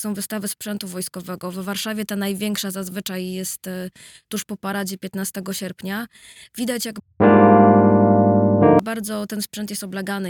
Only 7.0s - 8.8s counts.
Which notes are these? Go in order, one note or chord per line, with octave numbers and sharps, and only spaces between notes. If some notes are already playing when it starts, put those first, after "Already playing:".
G#2 G3 A#3 D4 F4
D3 F3 A#3 D#4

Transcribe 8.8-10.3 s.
bardzo ten sprzęt jest oblegany,